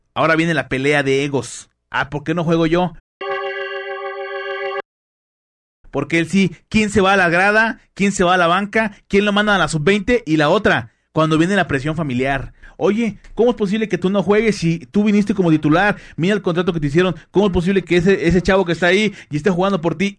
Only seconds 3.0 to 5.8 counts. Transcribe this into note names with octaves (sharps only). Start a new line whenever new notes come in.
G4 C#5